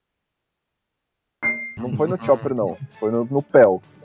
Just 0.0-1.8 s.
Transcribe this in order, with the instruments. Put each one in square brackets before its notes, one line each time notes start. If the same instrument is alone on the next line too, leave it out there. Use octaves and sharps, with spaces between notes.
[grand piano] C7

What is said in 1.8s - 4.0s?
Não foi no Chopper, não. Foi no, no Pel.